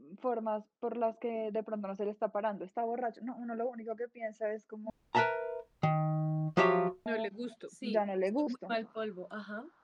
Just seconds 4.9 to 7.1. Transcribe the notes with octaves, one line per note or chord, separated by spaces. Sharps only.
A#4 B4 D#5 E5 A5 A#5
D#3
F3 F#3 F4 G4 C#5 E5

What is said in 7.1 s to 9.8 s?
No le gusto. Sí, ya no le gusto. Al polvo, ajá.